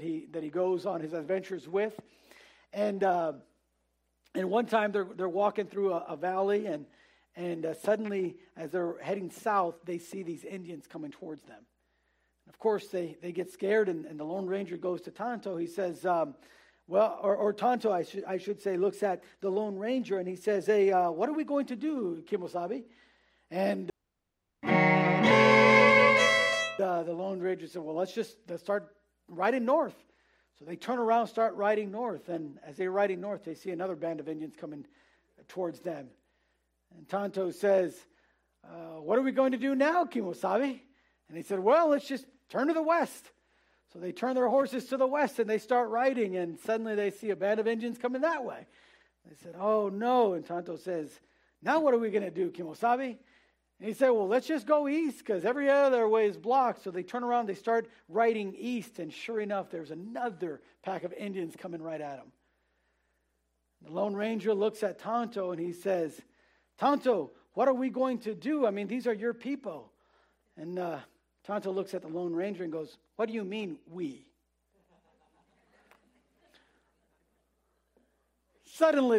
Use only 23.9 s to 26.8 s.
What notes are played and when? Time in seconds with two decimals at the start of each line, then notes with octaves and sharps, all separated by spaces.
24.64 D#3 F#3
25.25 C3 A3 C5 C#5
26.17 E5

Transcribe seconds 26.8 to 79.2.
uh, the Lone Ranger said, Well, let's just let's start riding north. So they turn around, start riding north. And as they're riding north, they see another band of Indians coming towards them. And Tonto says, uh, What are we going to do now, Kimosabe? And he said, Well, let's just turn to the west. So they turn their horses to the west and they start riding, and suddenly they see a band of Indians coming that way. They said, Oh no. And Tonto says, Now what are we going to do, Kimosabe? And he said, Well, let's just go east because every other way is blocked. So they turn around, they start riding east, and sure enough, there's another pack of Indians coming right at them. The Lone Ranger looks at Tonto and he says, Tonto, what are we going to do? I mean, these are your people. And uh, Tonto looks at the Lone Ranger and goes, What do you mean, we? Suddenly,